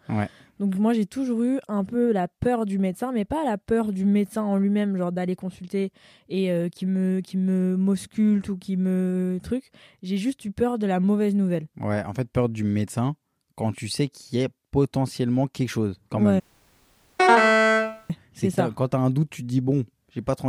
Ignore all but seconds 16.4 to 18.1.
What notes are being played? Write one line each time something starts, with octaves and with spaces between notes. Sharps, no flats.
F#4
A#3
A3